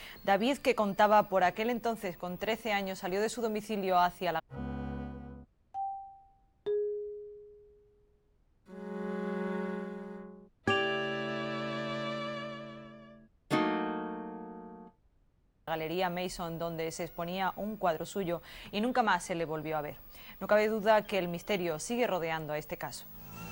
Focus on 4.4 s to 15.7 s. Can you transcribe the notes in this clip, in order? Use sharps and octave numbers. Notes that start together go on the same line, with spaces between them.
C#2 B3
G5
G#4
F#3 G#3
C#3 A3 E4 G4 D5 G#6 F7
F#3 A3 A#3 D#4 F#4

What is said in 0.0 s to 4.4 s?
David, que contaba por aquel entonces con 13 años, salió de su domicilio hacia la